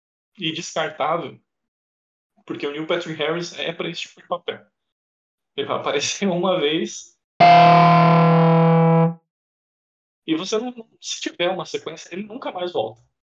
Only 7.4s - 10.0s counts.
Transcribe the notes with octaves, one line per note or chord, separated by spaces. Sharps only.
E3 F5